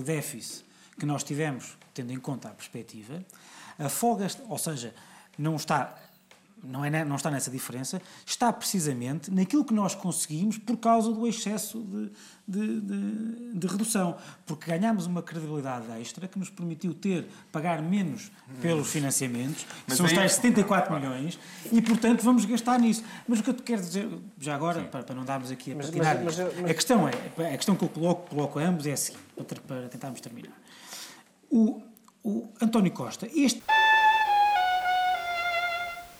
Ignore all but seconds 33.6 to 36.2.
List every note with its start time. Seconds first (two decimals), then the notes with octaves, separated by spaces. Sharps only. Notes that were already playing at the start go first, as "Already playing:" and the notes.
33.70 A5
34.27 G#5
34.55 F#5
34.85 F#5
35.14 F5